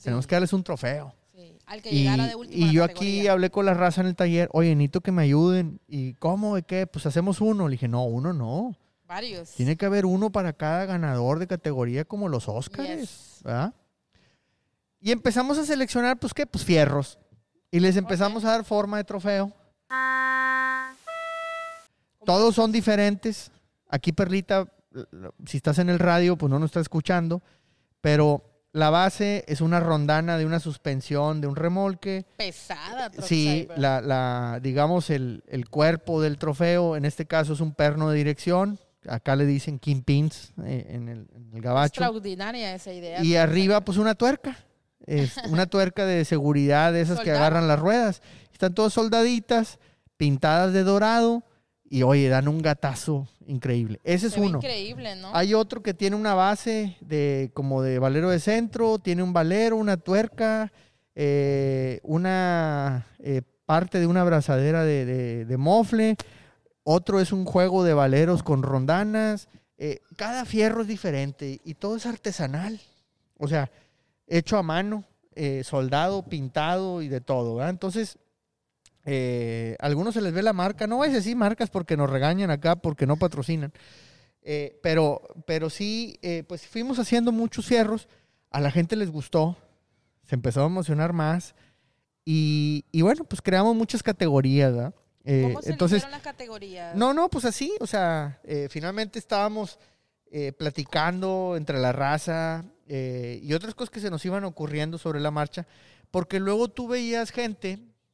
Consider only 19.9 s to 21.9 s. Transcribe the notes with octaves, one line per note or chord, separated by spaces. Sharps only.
C4
E5